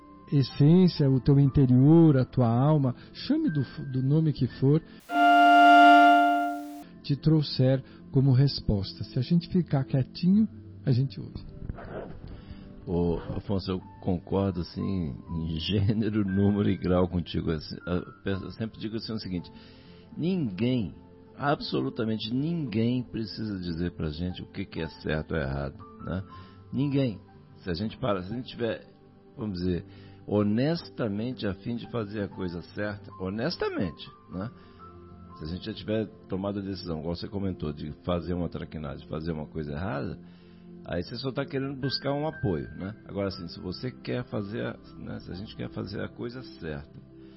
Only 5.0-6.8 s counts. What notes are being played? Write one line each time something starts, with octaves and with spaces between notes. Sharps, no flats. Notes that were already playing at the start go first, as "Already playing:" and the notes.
D4 F5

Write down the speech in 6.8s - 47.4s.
te trouxer como resposta. Se a gente ficar quietinho, a gente ouve. Ô, Afonso, eu concordo assim em gênero, número e grau contigo. Assim, eu sempre digo assim o seguinte: ninguém, absolutamente ninguém precisa dizer pra gente o que, que é certo ou errado. Né? Ninguém. Se a gente para, se a gente tiver, vamos dizer, honestamente a fim de fazer a coisa certa, honestamente, né? Se a gente já tiver tomado a decisão, igual você comentou, de fazer uma traquinagem, fazer uma coisa errada, Aí você só está querendo buscar um apoio, né? Agora, assim, se você quer fazer, né, se a gente quer fazer a coisa certa,